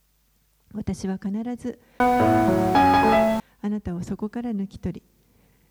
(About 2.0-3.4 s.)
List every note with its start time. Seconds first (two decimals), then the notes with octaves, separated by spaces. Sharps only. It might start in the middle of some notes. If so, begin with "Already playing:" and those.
Already playing: B3 F#5
2.20 A2
2.48 F#3
2.75 F#2 G#5
2.94 G#5
3.03 A3
3.12 E5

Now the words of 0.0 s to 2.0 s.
私は必ず